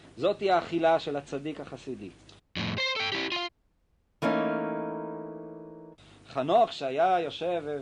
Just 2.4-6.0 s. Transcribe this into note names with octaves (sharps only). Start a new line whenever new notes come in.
F2 A2
C5 C6
A4 G5
E4 G4
F4 F5
E3 A3 A#3 C#4 D#4